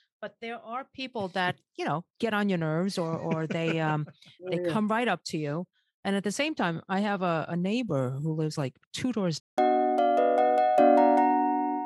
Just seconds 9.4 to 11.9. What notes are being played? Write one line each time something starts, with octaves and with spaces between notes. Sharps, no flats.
B3 D4 F#4 D#5 F#5
D5 F5
B4 D#5
D#5 F#5
D#5 F#5
B3 D4 F#4 D5 F5
F#5 A#5
F#5 A#5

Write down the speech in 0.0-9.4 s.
But there are people that, you know, get on your nerves or or they um they Oh, yeah. come right up to you. And at the same time, I have a, a neighbor who lives like two doors